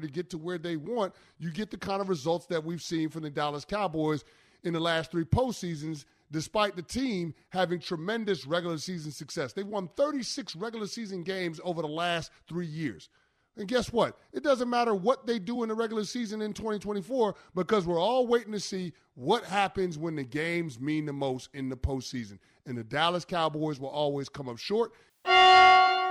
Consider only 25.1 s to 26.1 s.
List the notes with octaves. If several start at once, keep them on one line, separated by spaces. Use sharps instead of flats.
F#4 F5